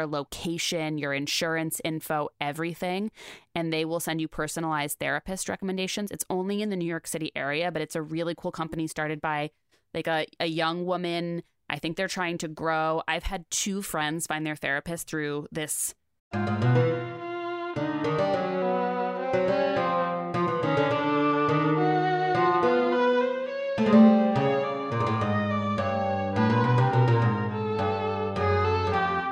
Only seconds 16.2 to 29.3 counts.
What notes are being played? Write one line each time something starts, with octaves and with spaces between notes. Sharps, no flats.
G#2 F4
G#2
B2 F4
E3
F4
F4
D3 D#4
D#3 D4
G3
F#3 C#4
B3
C4
F#3
G3 C#4
F3 C4
F3
E3
D#3 C#4
D3
D3 D4
D#3
F#4
F3
B3 F4
B4
C5
C#5
A3 C5
G#3
G3
C#3 C#5
D5
A#2 D5
G#2
A2
G#2 D#5
D5
G2 C#5
A2 B4
A#2
B2
C3
B2 A#4
A#2
G#2
A4
G2
F#2 G#4
A4
F#2
F2 G4